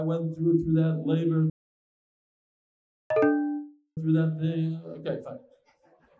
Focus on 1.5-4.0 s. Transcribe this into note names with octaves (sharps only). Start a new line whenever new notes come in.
D#5
A4
D4